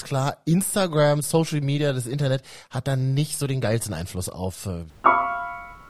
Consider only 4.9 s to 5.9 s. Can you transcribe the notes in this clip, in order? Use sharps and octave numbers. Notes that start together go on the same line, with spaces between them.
F5 B5 C#6 E6 F6